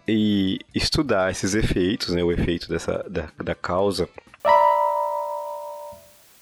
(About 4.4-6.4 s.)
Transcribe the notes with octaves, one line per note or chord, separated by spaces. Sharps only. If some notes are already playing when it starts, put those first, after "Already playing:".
D5 E5 A#5 B5